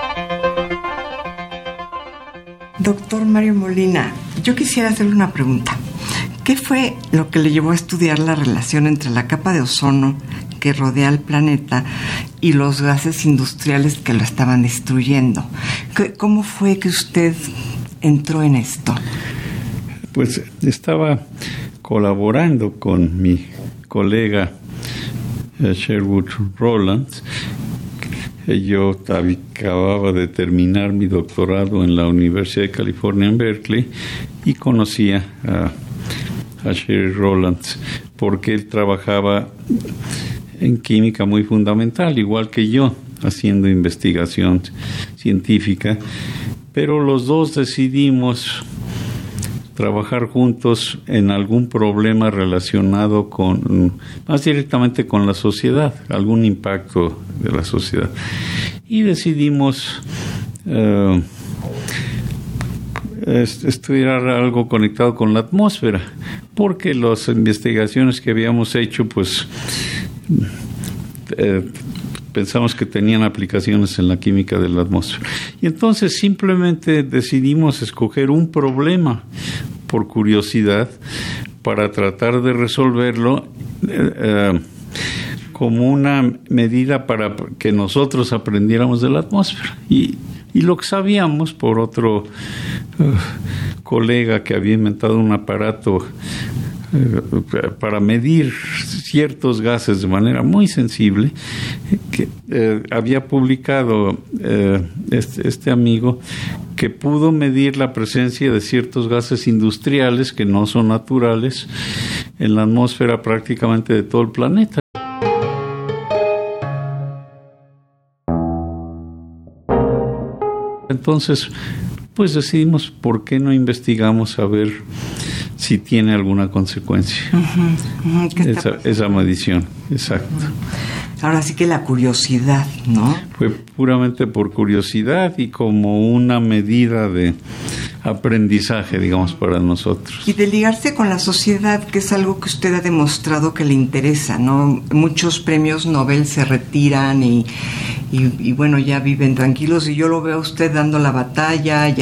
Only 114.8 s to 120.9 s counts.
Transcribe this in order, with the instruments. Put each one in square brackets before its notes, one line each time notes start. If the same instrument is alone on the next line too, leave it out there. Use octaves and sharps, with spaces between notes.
[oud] C4
A#3 G#4
C#3
A4
G#4 D#5
C#3
[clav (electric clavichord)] E2
B1 C3 G#3 A#3 G5 A#5
G#4